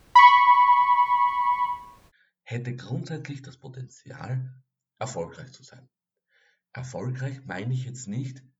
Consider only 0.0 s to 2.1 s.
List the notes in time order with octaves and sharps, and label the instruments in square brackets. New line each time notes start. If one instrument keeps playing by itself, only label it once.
[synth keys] B5 C#6